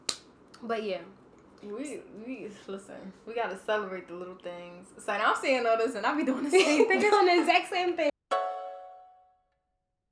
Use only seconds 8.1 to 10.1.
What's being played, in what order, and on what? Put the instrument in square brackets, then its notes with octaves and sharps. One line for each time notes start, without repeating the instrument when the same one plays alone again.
[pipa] A4 C#5 E5 F#5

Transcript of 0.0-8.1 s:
but yeah. We we listen. We gotta celebrate the little things. So I'm saying all this, and I'll be doing the same They're thing. doing the exact same thing.